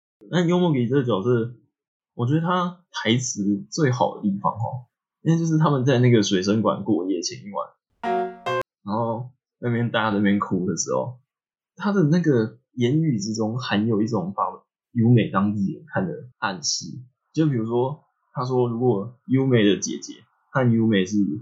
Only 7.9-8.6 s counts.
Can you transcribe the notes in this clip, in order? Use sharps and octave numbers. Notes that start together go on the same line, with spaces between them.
F#3 A#3
B2 C5